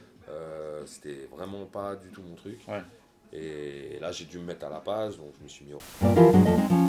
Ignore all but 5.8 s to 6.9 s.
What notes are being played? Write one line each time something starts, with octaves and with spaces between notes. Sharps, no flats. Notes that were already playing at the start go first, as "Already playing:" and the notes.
G2 A#2 B3 D5
E3 F3 E4 F4 G4 A#4
G2 B2 F#3 G#3 D4 F#4
E2 F3 A3 D#5
G#3 C4 D#4
F3 C#4